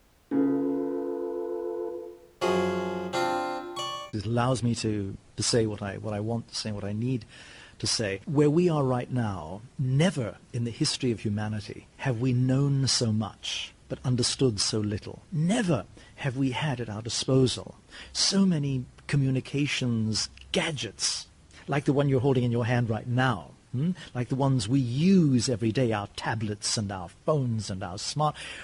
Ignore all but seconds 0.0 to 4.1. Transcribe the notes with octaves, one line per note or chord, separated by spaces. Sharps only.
C#3 F4 A4 B4
F#2 F3 F#4 G#4
C4 D4 F4
D5 C#6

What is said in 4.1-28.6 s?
It allows me to, to say what I, what I want to say, what I need to say. Where we are right now, never in the history of humanity have we known so much but understood so little. Never have we had at our disposal so many communications gadgets like the one you're holding in your hand right now hmm? like the ones we use every day, our tablets and our phones and our smart.